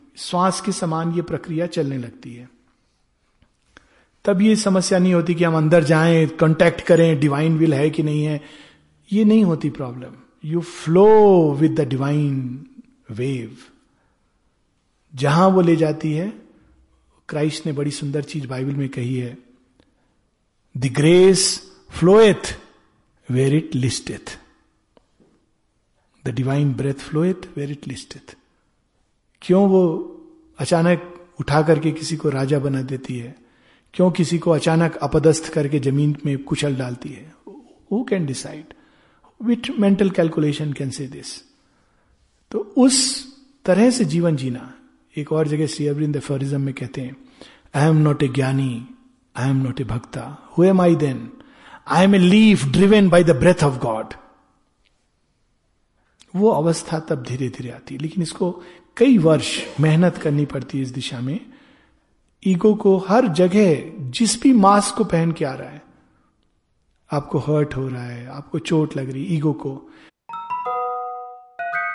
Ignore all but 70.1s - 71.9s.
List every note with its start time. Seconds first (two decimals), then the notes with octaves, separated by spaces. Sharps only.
70.29 A#5 E6
70.50 B5
70.65 B4 F#5 D#6
71.59 F5 F#6 D#7
71.72 D#6 F#6 G6 B6 C#7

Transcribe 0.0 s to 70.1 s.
श्वास के समान ये प्रक्रिया चलने लगती है। तब ये समस्या नहीं होती कि हम अंदर जाएँ कांटेक्ट करें डिवाइन विल है कि नहीं है, ये नहीं होती problem you flow with the divine wave जहाँ वो ले जाती है क्राइस्ट ने बड़ी सुंदर चीज़ बाइबल में कही है the grace floweth where it listeth the divine breath floweth where it listeth क्यों वो अचानक उठा करके किसी को राजा बना देती है? क्यों किसी को अचानक अपदस्थ करके ज़मीन में कुचल डालती है? Who can decide with mental calculation can say this तो उस तरह से जीवन जीना, एक और जगह श्री अरविंद फॉरिज्म में कहते हैं I am not a gyani I am not a bhakta who am I then I am a leaf driven by the breath of God वो अवस्था तब धीरे धीरे आती है। लेकिन इसको कई वर्ष मेहनत करनी पड़ती है इस दिशा में। ईगो को हर जगह जिस भी मास्क को पहन के आ रहा है, आपको हर्ट हो रहा है, आपको चोट लग रही ईगो को